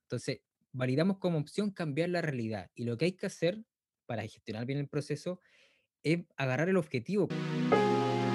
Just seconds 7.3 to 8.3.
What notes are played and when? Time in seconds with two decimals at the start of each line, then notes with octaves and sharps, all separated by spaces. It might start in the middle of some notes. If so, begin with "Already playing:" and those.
Already playing: D#3 F#3 B3
7.71 B2 G3 C4 F4 G#4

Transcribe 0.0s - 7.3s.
Entonces, validamos como opción cambiar la realidad. Y lo que hay que hacer para gestionar bien el proceso es agarrar el objetivo.